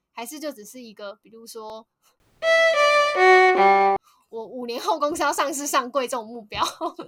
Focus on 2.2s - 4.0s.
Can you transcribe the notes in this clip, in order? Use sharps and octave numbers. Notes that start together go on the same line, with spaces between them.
E5
D5
F#4
G3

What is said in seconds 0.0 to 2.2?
还是就只是一个，比如说